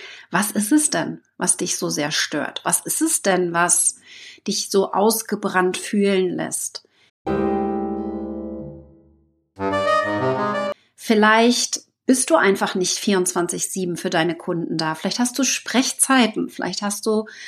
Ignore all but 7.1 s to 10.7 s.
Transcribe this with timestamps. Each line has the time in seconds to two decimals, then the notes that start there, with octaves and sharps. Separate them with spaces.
7.27 D2 G3 G#3 E4 C5 G5
9.59 G2
9.72 D5
9.86 D#5
10.05 G#2
10.20 C3
10.37 G#3
10.53 D5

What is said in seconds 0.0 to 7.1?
Was ist es denn, was dich so sehr stört? Was ist es denn, was dich so ausgebrannt fühlen lässt?